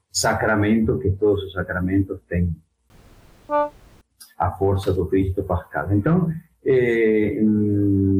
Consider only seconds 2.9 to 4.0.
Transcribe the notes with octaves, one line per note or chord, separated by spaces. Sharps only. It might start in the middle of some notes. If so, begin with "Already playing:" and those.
D4